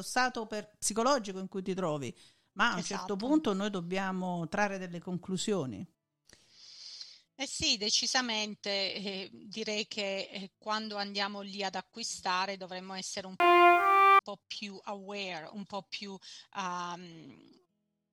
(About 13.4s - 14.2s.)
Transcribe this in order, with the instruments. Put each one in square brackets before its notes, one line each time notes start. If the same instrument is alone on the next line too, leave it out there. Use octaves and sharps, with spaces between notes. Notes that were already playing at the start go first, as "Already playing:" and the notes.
Already playing: [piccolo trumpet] F4
G4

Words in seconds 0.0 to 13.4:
stato per, psicologico in cui ti trovi, ma a un certo esatto. punto noi dobbiamo trarre delle conclusioni. Eh sì, decisamente eh, direi che eh, quando andiamo lì ad acquistare dovremmo essere un